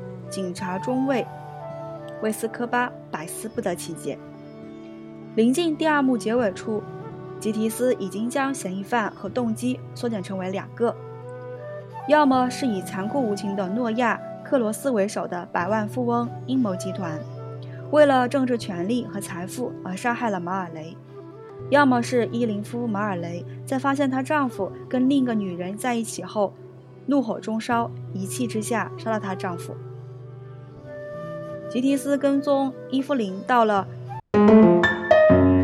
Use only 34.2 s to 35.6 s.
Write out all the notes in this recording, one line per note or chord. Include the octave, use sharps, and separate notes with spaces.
G#3
A3
F3
A6
D#5
F#2